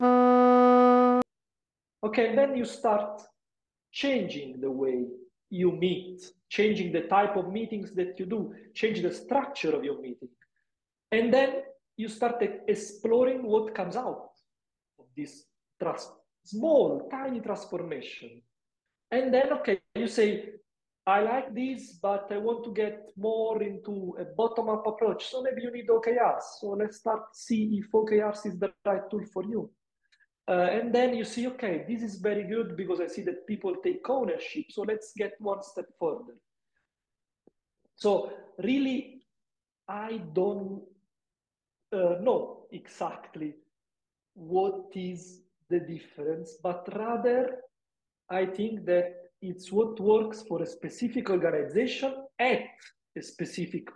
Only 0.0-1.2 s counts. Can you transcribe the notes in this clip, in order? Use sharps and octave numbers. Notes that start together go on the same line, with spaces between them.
B3